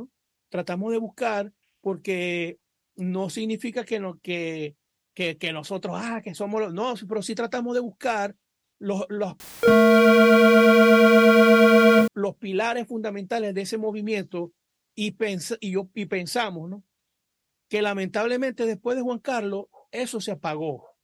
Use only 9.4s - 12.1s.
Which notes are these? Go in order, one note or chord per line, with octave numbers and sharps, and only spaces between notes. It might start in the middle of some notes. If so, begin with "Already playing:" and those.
A3 A#4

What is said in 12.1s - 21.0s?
los pilares fundamentales de ese movimiento y, y, yo, y pensamos, ¿no? Que lamentablemente después de Juan Carlos, eso se apagó.